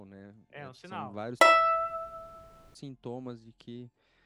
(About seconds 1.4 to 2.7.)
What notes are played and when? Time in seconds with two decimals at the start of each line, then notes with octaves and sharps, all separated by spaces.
1.41 E5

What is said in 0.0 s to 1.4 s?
né? É um São sinal. vários